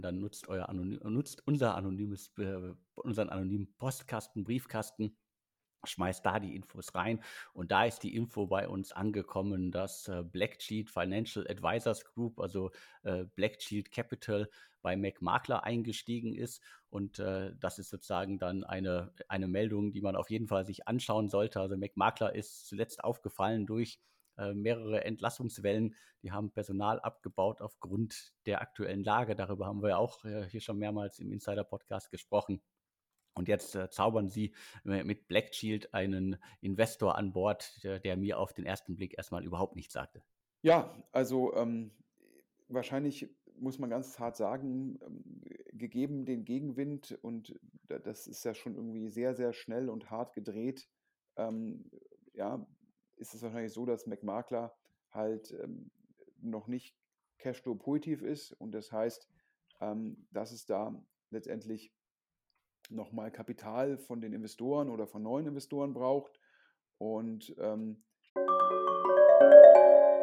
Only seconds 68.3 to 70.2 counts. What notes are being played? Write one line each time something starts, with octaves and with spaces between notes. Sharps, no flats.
C#4 F#4 C#5
D6
D6
F#4 A4 C#5
C#6
F#4 C#5 B5
D5
E5
C#4 G#4 B4 C#5
D5
E5
F#4 C#5 G#5